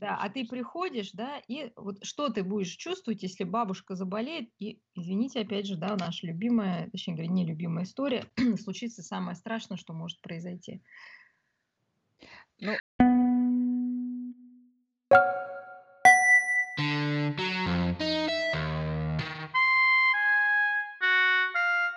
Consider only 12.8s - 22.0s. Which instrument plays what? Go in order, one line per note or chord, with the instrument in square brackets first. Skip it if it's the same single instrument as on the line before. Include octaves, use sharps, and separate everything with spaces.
[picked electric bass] B3
[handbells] C#5 F#5 F6
[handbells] F#5 [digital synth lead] B6
[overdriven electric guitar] D3
F#3
F2
D#4
E5
D#2
D#3
[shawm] C6
G#5
F#4
F5